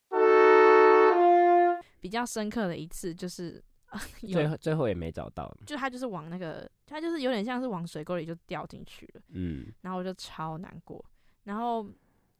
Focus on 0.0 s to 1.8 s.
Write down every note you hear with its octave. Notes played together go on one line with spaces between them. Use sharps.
D#4 F#4 A4
F4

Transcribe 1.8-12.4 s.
比较深刻的一次，就是最后最后也没找到，就她就是往那个，她就是有点像是往水沟里就掉进去了，嗯，然后我就超难过，然后